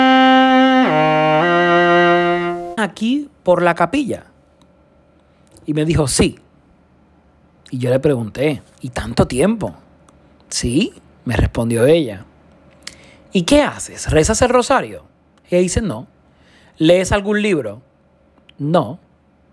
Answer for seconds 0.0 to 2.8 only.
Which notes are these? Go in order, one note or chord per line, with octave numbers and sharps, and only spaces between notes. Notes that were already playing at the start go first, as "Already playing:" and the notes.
Already playing: C4
D#3
F3